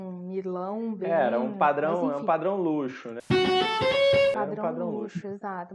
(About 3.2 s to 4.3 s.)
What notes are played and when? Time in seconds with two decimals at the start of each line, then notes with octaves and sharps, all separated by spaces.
3.31 F#4
3.46 F#4
3.62 A4
3.82 C5
3.92 C#5
4.14 C#5